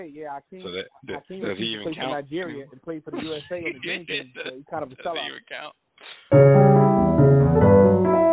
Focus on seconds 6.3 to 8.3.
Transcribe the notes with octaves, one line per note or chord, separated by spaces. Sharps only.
C#3 C#5
G3
E4
E2
C#3
E2
A4
G2 B4
F#3
E4
E5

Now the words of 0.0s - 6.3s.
USA. Yeah, Hakeem. So that, that Hakeem does he even played for count? Nigeria and played for the USA on the dream team. So he's kind of a Does he even count?